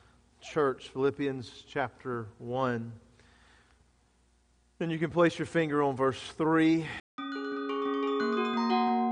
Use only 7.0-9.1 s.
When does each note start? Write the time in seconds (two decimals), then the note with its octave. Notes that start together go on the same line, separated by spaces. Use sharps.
7.18 C#4 D#6
7.32 G#4 F#6
7.45 F#6
7.52 C#4 D#6
7.69 G#4 C#6
7.82 C#4 D#6
7.94 C#6
8.03 G#4 D#6
8.20 A#3 F#6
8.33 D#6
8.37 F#4
8.45 D#6
8.54 A#3 A#5
8.70 F#4 F#5
8.87 A#3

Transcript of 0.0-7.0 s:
church, Philippians chapter 1. Then you can place your finger on verse 3.